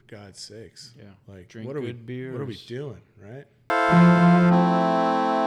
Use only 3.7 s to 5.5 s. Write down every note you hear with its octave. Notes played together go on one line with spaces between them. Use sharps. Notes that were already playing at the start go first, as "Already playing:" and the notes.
Already playing: E4 A4 C5 F5
F3
F3
A3 C4 E4